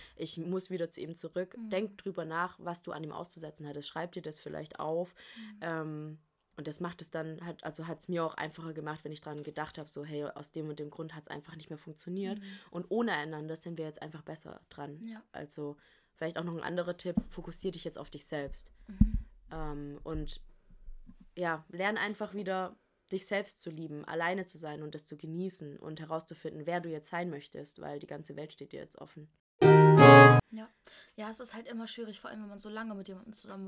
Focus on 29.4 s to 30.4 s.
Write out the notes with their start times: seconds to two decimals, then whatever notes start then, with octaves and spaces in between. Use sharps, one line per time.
29.62 D#3 F#4 G4 A#4
29.97 B2 D3 C4 C#4 G#4